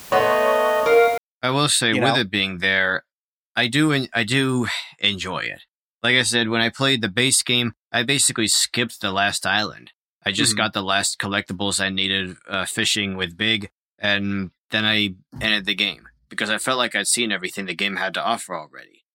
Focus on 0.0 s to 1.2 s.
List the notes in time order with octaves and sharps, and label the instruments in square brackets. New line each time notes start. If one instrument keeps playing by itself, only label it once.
[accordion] A3 [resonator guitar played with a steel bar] B3 [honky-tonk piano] C#5 F#5 C6 [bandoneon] D#5
[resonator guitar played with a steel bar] A#4 [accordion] F5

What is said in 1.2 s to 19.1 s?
I will say, You with know? it being there, I do I do enjoy it. Like I said, when I played the base game, I basically skipped the last island. I just Mhm. got the last collectibles I needed uh, fishing with Big, and then I ended the game because I felt like I'd seen everything the game had to offer already.